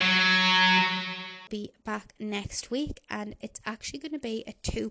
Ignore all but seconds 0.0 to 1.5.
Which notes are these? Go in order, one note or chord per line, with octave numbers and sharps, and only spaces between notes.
F#3